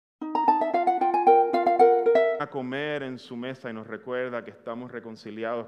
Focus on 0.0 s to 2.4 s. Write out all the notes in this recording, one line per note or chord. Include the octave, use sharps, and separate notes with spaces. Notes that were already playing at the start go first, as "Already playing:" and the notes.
D#4
A#5
D#4 A5
E5
F4 F5
F#5
F4 G5
G#5
A#4 G5
F4 F5
F5
A#4 F#5
A#4
E5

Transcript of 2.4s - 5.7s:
a comer en su mesa y nos recuerda que estamos reconciliados